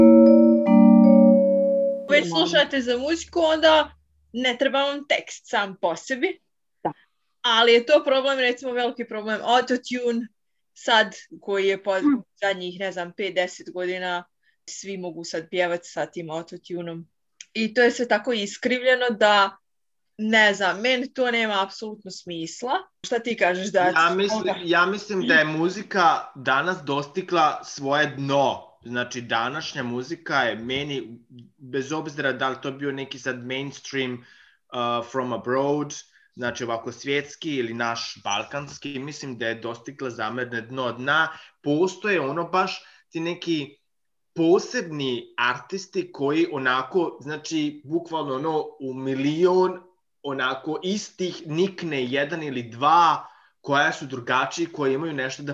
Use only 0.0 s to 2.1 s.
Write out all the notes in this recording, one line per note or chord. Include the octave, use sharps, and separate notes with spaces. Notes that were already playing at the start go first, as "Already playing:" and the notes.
Already playing: A#3 E4 C#5
D5
G3 A#3 D4
C#5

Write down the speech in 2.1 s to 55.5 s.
već slušate za muziku, onda ne treba vam tekst sam po sebi. Da. Ali je to problem, recimo veliki problem, autotune sad koji je po Hm. zadnjih, ne znam, 5-10 godina svi mogu sad pjevati sa tim autotunom. I to je sve tako iskrivljeno da ne znam, meni to nema apsolutno smisla. Šta ti kažeš da... Ja mislim, ja mislim da je muzika danas dostigla svoje dno. Znači, današnja muzika je meni, bez obzira da li to bio neki sad mainstream uh, from abroad, znači ovako svjetski ili naš balkanski, mislim da je dostigla zamerne dno dna. Postoje ono baš ti neki posebni artisti koji onako, znači, bukvalno ono u milion onako istih nikne jedan ili dva koja su drugačiji, koji imaju nešto da